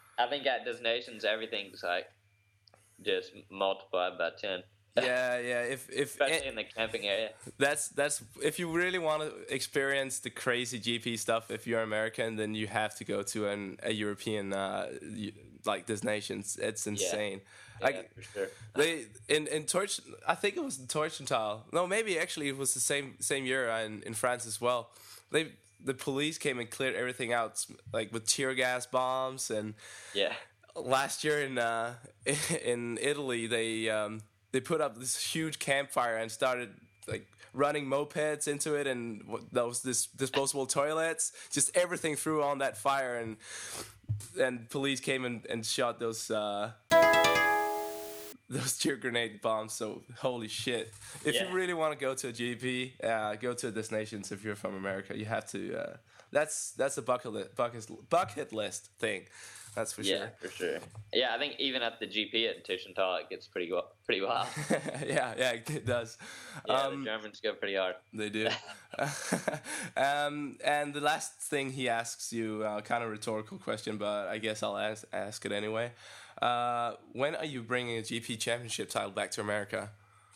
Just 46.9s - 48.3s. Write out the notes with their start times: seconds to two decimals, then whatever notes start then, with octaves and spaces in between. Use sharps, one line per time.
46.91 E4
47.02 G#4
47.13 E5
47.24 D5
47.35 G#4